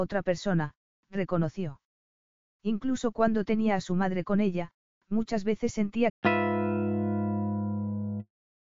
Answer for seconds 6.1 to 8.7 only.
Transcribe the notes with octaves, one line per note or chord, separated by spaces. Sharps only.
G#2 F4 B4 E5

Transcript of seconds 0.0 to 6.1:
otra persona, reconoció. Incluso cuando tenía a su madre con ella, muchas veces sentía